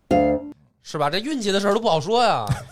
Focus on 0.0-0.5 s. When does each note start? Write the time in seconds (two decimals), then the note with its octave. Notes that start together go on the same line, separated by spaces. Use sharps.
0.11 D2 F5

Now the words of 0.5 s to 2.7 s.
是吧？这运气的事儿都不好说呀。